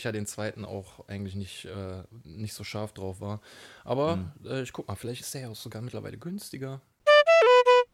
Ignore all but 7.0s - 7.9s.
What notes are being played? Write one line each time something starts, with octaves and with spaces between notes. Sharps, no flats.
D5
E5
A4
B4
B4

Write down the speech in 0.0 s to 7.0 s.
ja den zweiten auch eigentlich nicht, äh, nicht so scharf drauf war. Aber äh, ich guck mal, vielleicht ist der ja auch sogar mittlerweile günstiger.